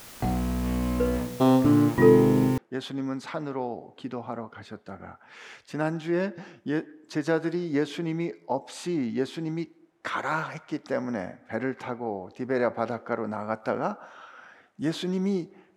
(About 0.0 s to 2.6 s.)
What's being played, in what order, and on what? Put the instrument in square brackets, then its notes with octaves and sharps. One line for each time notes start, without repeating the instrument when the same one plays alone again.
[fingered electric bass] B1 B2 [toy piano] F#5
[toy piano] B4
[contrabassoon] C3
[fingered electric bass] A#2 [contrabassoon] D3
[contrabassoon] G#1 [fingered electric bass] C3 [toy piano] F4 A4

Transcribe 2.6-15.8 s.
예수님은 산으로 기도하러 가셨다가 지난주에 예, 제자들이 예수님이 없이 예수님이 가라 했기 때문에 배를 타고 디베랴 바닷가로 나갔다가 예수님이